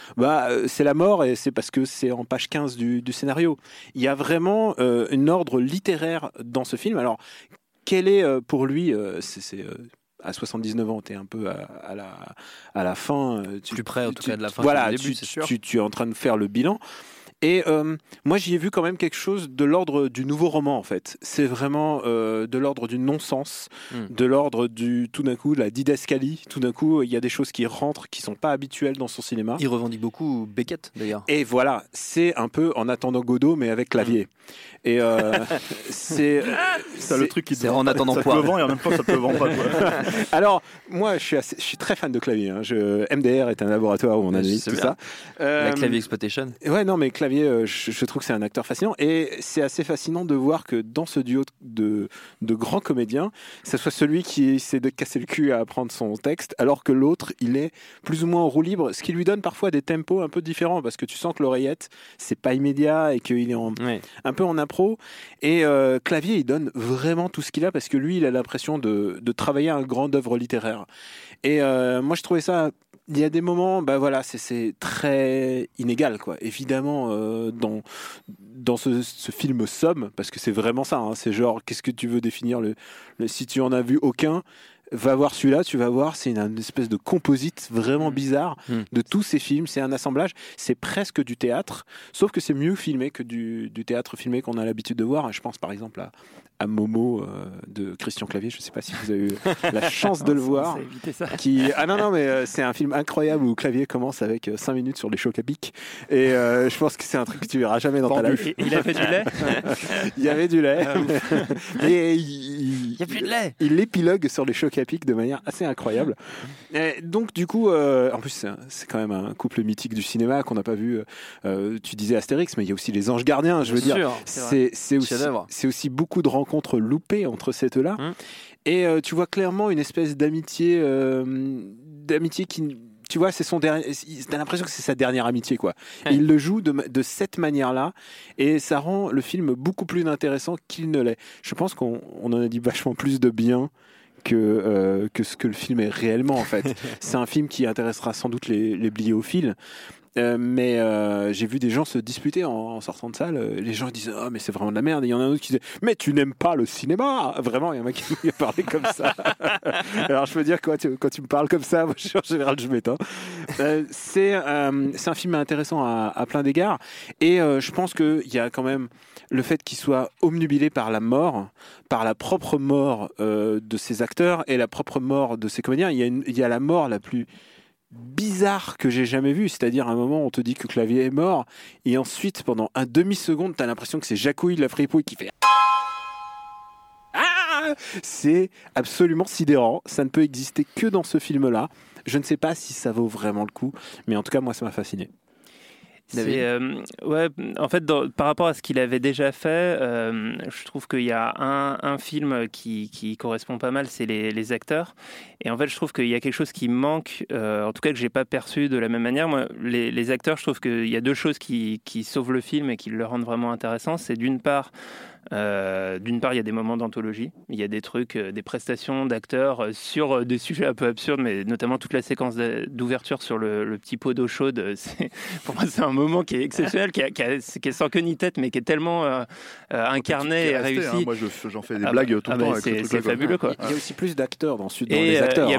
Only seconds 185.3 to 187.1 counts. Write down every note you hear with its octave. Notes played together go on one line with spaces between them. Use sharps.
G#5 C6 E6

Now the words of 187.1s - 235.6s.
ah! C'est absolument sidérant. Ça ne peut exister que dans ce film là je ne sais pas si ça vaut vraiment le coup mais en tout cas moi ça m'a fasciné C'est, euh, ouais, en fait, dans- par rapport à ce qu'il avait déjà fait, euh, je trouve qu'il y a un, un film qui, qui correspond pas mal, c'est les, les acteurs. Et en fait, je trouve qu'il y a quelque chose qui manque, euh, en tout cas que j'ai pas perçu de la même manière. Moi, les, les acteurs, je trouve qu'il y a deux choses qui, qui sauvent le film et qui le rendent vraiment intéressant. C'est d'une part, euh, d'une part, il y a des moments d'anthologie, il y a des trucs, euh, des prestations d'acteurs euh, sur euh, des sujets un peu absurdes, mais notamment toute la séquence d'ouverture sur le, le petit pot d'eau chaude. euh, c'est- Pour moi, c'est un moment qui est exceptionnel, qui, a- qui, a- qui est sans queue ni tête, mais qui est tellement euh, incarné et resté, réussi. hein. Moi je- j'en fais des Ah blagues bah- tout ah le temps bah, ce c'est fabuleux, quoi. il y a aussi plus d'acteurs dans, dans Et les euh, acteurs il y a